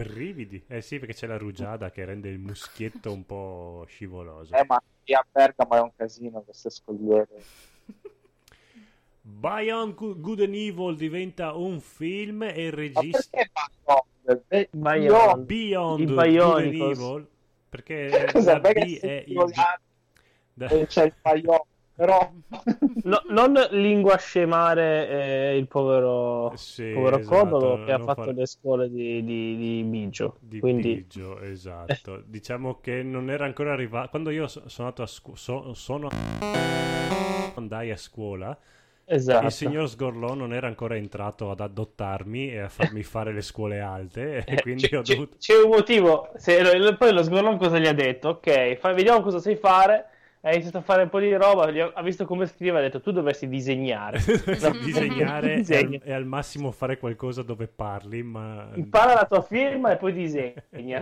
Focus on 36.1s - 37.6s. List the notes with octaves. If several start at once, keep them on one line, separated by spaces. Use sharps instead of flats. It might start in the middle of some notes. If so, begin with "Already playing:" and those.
A1
G#3
C3 E3 F#5
F#3 G3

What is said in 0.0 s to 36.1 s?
brividi. Eh sì, perché c'è la rugiada che rende il muschietto un po' scivoloso. eh, ma qui a Bergamo è un casino queste scogliere. Beyond Good and Evil diventa un film e il Ma regista perché Beyond? Beh, Beyond. io- Beyond I Good and. Evil perché Cosa la B è il da- e c'è il Beyond, però no- non lingua scemare eh, il povero, Sì, povero esatto, Codolo che ha fatto fare- le scuole di, di, di Biggio. di Quindi, Biggio, esatto. diciamo che non era ancora arrivato quando io so- sono andato a scu- so- sono